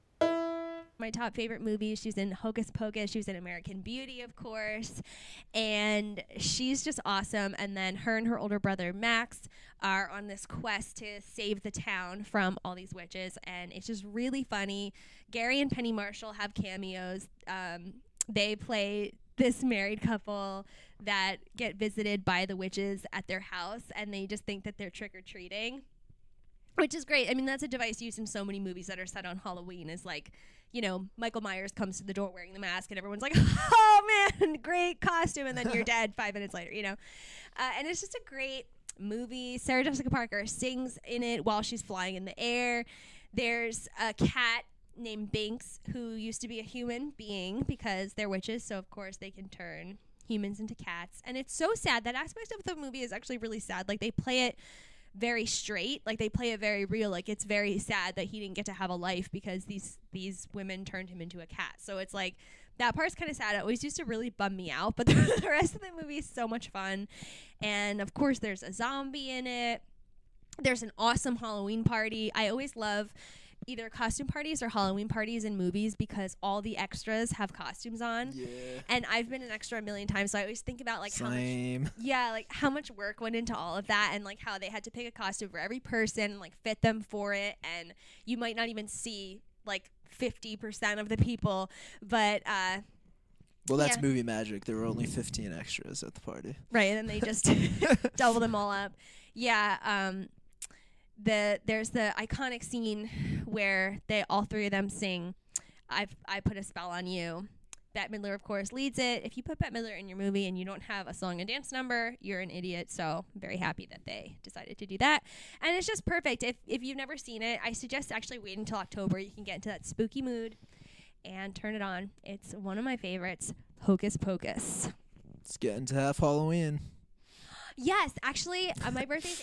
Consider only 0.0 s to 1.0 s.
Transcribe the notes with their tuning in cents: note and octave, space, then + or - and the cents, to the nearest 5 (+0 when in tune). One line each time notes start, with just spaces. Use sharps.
E4 +10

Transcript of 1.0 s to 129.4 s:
my top favorite movies. She's in Hocus Pocus. She was in American Beauty, of course, and she's just awesome. And then her and her older brother Max are on this quest to save the town from all these witches, and it's just really funny. Garry and Penny Marshall have cameos. Um, they play this married couple that get visited by the witches at their house, and they just think that they're trick or treating which is great. I mean, that's a device used in so many movies that are set on Halloween. Is like, you know, Michael Myers comes to the door wearing the mask, and everyone's like, "Oh man, great costume!" And then you're dead five minutes later. You know, uh, and it's just a great movie. Sarah Jessica Parker sings in it while she's flying in the air. There's a cat named Binx who used to be a human being because they're witches, so of course they can turn humans into cats. And it's so sad. That aspect of the movie is actually really sad. Like they play it very straight like they play it very real like it's very sad that he didn't get to have a life because these these women turned him into a cat so it's like that part's kind of sad it always used to really bum me out but the, the rest of the movie is so much fun and of course there's a zombie in it there's an awesome Halloween party. I always love either costume parties or Halloween parties in movies because all the extras have costumes on. Yeah. And I've been an extra a million times, so I always think about like how much yeah, like how much work went into all of that and like how they had to pick a costume for every person and like fit them for it and you might not even see like 50% of the people, but uh Well, that's Yeah. movie magic. There were only 15 extras at the party. right and then they just double them all up yeah um the there's the iconic scene where they all three of them sing i've i put a spell on you Bette Midler, of course, leads it. If you put Bette Midler in your movie and you don't have a song and dance number, you're an idiot. So I'm very happy that they decided to do that. And it's just perfect. If, if you've never seen it, I suggest actually waiting until October. You can get into that spooky mood and turn it on. It's one of my favorites, Hocus Pocus. It's getting to half Halloween. Yes, actually, uh, my birthday's